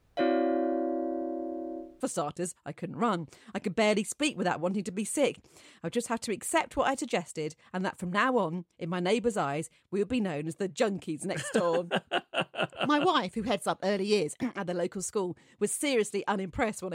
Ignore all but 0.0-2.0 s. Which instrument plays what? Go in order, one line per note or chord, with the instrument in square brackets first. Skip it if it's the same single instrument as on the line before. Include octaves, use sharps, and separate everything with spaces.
[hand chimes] C4 E4 F#4 C#5 D5 F5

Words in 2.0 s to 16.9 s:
For starters, I couldn't run. I could barely speak without wanting to be sick. I would just have to accept what I suggested, and that from now on, in my neighbours' eyes, we would be known as the junkies next door. my wife, who heads up early years at the local school, was seriously unimpressed when